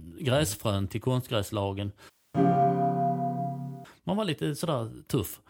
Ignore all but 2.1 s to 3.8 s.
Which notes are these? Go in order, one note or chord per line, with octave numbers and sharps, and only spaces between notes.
C#3 F3 B3 G4 F5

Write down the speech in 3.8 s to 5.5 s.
Man var lite sådär tuff.